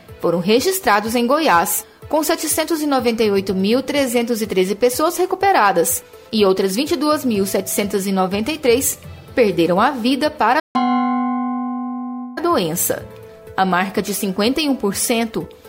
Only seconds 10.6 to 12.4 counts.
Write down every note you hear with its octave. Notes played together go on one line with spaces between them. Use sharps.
B3 F#5 G5 C6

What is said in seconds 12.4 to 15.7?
a doença. A marca de 51%